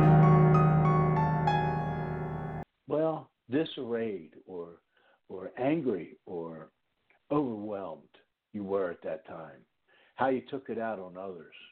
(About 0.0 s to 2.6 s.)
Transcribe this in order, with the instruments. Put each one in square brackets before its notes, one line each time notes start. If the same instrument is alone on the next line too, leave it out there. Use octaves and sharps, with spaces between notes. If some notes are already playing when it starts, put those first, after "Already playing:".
Already playing: [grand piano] E1 D#2 D#3 F#3 D#6
C#6
D#6
C#6
A5
G#5